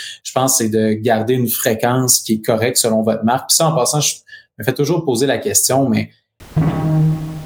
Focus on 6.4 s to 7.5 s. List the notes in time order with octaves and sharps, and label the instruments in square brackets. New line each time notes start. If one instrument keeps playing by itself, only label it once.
[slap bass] D#3
C#4
D#3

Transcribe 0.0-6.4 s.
je pense c'est de garder une fréquence qui est correcte selon votre marque. Puis ça, en passant, je me fais toujours poser la question, mais